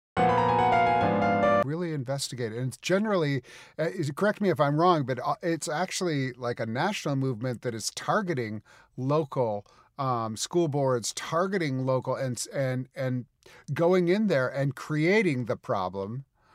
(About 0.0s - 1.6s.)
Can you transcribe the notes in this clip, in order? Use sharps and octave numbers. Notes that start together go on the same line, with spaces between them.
A#2 F3 B3 F#5
B5
A#5
G#5
F#5
F5
G#5
G#2 F3 B3 D4 G#5
F5
D5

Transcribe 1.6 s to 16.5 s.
really investigate it. And it's generally, uh, correct me if I'm wrong, but uh, it's actually like a national movement that is targeting local um, school boards, targeting local and and and going in there and creating the problem